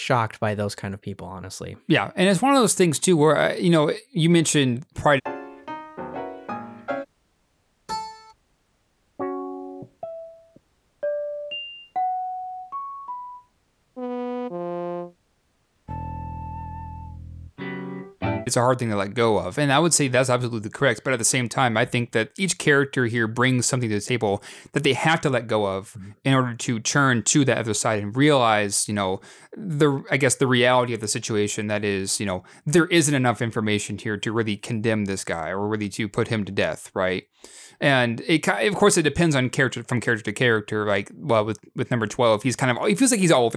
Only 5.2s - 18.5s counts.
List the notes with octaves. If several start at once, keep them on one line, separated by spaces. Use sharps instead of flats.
C#4 F4 F#4 G#4 D5 A5
D#4
E2 D#3 F3 F#3
C#4 E4 F#4 A#4 B4
G#1 A#2 G#5 D#6
C#4 E4 C#5 E5 F5 G5
A4
C#4 F#4 C#5
E5
D5
F7
F#5
C#6
B5
B3
F3
E1 A5
C#3 F#3 B3 G4
F#2 A2 G3 B4 E5 G5 A5